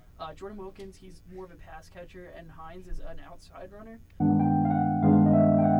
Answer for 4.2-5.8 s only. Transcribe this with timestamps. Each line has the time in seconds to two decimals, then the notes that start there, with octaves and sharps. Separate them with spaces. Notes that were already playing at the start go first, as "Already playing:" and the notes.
Already playing: G2 D#3 G#3 B3 D4 F#5
4.40 G5
4.65 F5
4.71 F#5
5.03 G2 D#3 G#3 B3 D4 F5
5.26 D#5
5.33 E5
5.59 G5
5.64 F#5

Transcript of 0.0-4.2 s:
Uh, Jordan Wilkins, he's more of a pass catcher, and Hines is an outside runner.